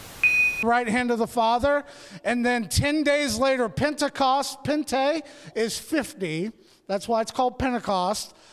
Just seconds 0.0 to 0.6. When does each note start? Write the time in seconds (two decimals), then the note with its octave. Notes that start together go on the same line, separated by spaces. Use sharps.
0.24 D#7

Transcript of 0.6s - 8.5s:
right hand of the Father. And then 10 days later, Pentecost, Pente is 50. That's why it's called Pentecost.